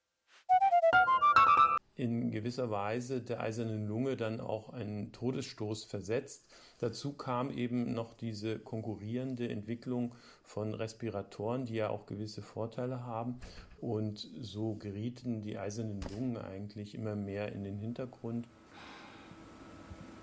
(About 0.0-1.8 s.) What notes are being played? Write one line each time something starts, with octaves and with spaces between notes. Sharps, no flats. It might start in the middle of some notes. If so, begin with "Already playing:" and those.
F#5
G5
F5
E5
F#5 F6
C6
D6
C#6 E6
D6 D#6
D6 E6